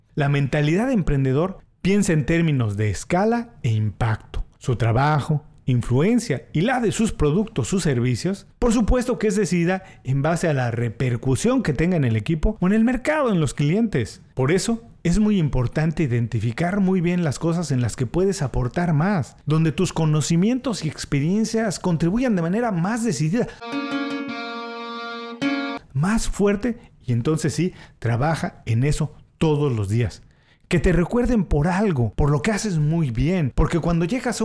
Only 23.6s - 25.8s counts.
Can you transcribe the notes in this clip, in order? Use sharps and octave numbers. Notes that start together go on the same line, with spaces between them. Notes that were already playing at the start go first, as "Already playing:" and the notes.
Already playing: A#3
C#4
C#4
C#4
A#3
A#3 C#4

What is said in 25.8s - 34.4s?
más fuerte, y entonces sí, trabaja en eso todos los días. Que te recuerden por algo, por lo que haces muy bien, porque cuando llegas a